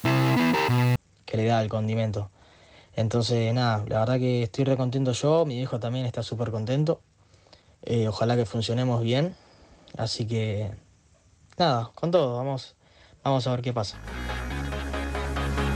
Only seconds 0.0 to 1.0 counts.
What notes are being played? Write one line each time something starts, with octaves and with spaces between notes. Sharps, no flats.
C3 E4
B3 E4
G4 A#4
B2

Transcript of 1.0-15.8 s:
que le da el condimento. Entonces, nada, la verdad que estoy re contento yo, mi hijo también está súper contento. Eh, ojalá que funcionemos bien. Así que, nada, con todo, vamos, vamos a ver qué pasa.